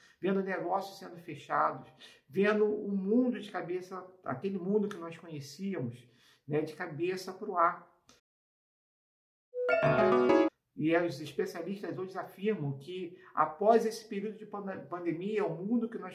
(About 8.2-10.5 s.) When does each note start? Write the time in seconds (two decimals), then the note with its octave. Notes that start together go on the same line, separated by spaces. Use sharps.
9.54 B4
9.69 D#5 E5 F6 C#7 E7
9.82 D2 B2 D3 D#5 E5 A5
9.98 G#3 F#4 G#4 C#5 E5
10.12 B3 D6
10.29 D#4 E4 G#4 C#5 A#5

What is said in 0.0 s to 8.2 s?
vendo negócios sendo fechados, vendo o mundo de cabeça, aquele mundo que nós conhecíamos, né, de cabeça para o ar.